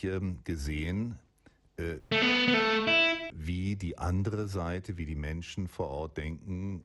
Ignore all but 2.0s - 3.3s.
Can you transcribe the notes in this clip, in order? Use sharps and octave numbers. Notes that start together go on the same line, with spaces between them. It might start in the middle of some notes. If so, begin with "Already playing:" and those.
A3
B3
B3
A3
E4